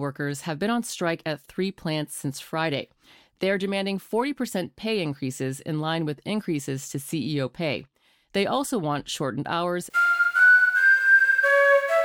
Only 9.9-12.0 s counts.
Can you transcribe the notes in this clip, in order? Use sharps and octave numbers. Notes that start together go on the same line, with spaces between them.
F6
F#6
G6
C#5
E5